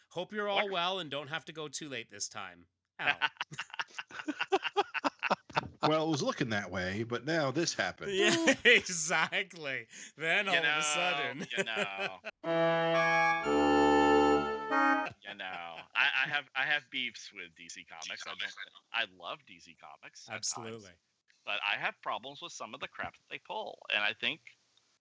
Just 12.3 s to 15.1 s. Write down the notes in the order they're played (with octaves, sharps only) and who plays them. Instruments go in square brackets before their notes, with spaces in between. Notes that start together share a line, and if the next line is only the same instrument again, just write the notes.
[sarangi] E3
[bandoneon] G#5 C#6 D6
[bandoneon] D2 F6 [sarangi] A4
[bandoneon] C#4 D#4 D#5